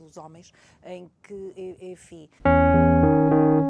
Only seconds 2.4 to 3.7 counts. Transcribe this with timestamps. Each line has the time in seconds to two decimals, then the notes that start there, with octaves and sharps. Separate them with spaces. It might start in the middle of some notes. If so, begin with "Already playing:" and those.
2.45 E2 C#4
2.74 E2
3.03 D#3
3.31 D#3